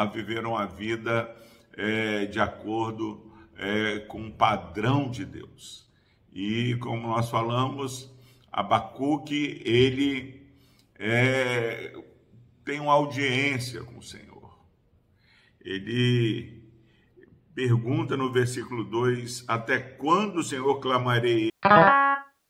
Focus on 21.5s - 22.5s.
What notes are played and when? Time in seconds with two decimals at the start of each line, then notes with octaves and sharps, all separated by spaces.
21.65 G3
21.71 G#3
21.76 E3
21.82 G3
21.87 C#4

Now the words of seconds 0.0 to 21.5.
viver uma vida é, de acordo é, com o padrão de Deus. E como nós falamos, Abacuque, ele é, tem uma audiência com o Senhor. Ele pergunta no versículo 2: Até quando, Senhor, clamarei